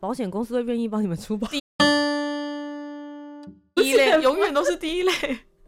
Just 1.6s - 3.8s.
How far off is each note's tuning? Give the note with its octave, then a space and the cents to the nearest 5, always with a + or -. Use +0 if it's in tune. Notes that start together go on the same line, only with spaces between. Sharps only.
D4 -10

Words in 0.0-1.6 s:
保险公司会愿意帮你们出保险？